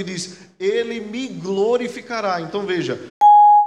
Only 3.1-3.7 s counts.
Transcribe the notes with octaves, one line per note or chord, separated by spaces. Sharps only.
G#5